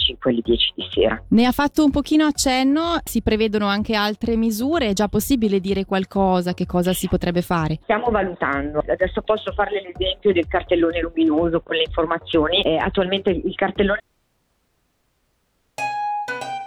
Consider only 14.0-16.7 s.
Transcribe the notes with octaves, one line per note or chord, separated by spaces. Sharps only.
G#5
B3
G5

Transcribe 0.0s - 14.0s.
5 alle 10 di sera. Ne ha fatto un pochino accenno, si prevedono anche altre misure, è già possibile dire qualcosa, che cosa si potrebbe fare? Stiamo valutando, adesso posso farle l'esempio del cartellone luminoso con le informazioni, eh, attualmente il cartellone